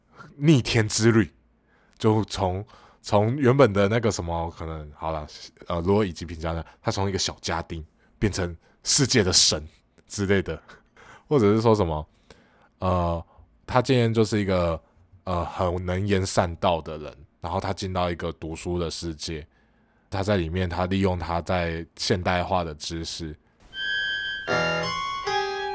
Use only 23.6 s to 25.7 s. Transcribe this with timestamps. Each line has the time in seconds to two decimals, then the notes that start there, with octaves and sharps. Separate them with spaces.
23.75 G6 G#6
24.48 E2 B2 E3 F6
24.83 C6 C#6 F#6
25.27 G4 G#4 G#5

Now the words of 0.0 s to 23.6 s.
逆天之旅，就从从原本的那个什么可能好了，呃，如果以及评价呢，他从一个小家丁变成世界的神之类的，或者是说什么，呃，他今天就是一个呃很能言善道的人，然后他进到一个读书的世界，他在里面他利用他在现代化的知识，